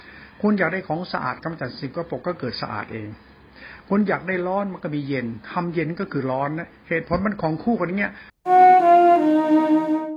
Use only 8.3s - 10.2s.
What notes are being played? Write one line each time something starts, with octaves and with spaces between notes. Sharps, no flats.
F#4
F4
D#4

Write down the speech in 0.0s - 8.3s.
คุณอยากได้ของสะอาดกำจัดสิ่งก็ปกก็เกิดสะอาดเองคุณอยากได้ร้อนมันก็มีเย็นทำเย็นก็คือร้อนนะเหตุผลมันของคู่กันเนี้ย